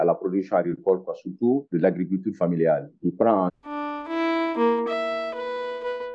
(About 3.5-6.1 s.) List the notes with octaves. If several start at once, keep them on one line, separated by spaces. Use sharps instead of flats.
D4
E4
A#3
E5
B4
B4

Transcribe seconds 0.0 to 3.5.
la production agricole, pas surtout de l'agriculture familiale, qui prend